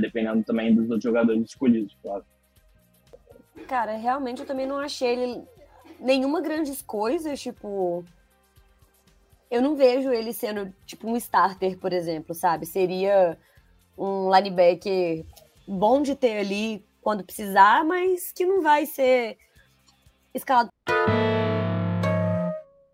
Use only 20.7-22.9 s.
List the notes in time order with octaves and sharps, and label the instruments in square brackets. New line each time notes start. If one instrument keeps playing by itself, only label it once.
[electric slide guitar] F4 [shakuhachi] A4 [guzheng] B4 D#5
[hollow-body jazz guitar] G#2 A#3 [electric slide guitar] F3 E5
[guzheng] C#5 [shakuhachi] D#5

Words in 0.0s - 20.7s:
Dependendo também dos outros jogadores escolhidos, claro. Cara, realmente eu também não achei ele nenhuma grandes coisas, tipo, eu não vejo ele sendo tipo um starter, por exemplo, sabe? Seria um linebacker bom de ter ali quando precisar, mas que não vai ser escalado